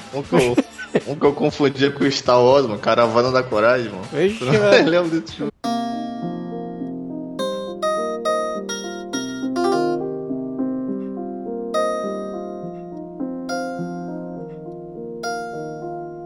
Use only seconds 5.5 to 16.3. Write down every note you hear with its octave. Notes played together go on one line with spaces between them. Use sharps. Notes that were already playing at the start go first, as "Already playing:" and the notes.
C3 A#3
D#4
F3
A#4
C3
D#4
G3 C5
F4
D#5
A#3
C5 D#5
G3
A#4
F4
C3 A#4
C4
F4
G4
D#3 F4
G4
C3
C4
G3
F4
A#3
C5 D#5
G3
F4
F3
D#4
C4
C5 F5
F3
D#4
D#3
F4
A#3
A#4 F5
D#3
F4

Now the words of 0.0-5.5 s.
Um que eu, um que eu confundia com o Star Wars, mano. Caravana da Coragem, mano. Vixe, não lembra desse filme?